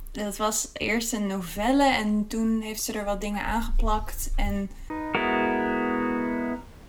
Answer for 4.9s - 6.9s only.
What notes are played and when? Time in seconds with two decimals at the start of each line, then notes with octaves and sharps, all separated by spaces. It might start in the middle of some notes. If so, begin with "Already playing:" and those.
Already playing: D#4 B4
5.15 G#3 B3 E4 F#4 A#4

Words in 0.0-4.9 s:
Dat was eerst een novelle en toen heeft ze er wat dingen aangeplakt. En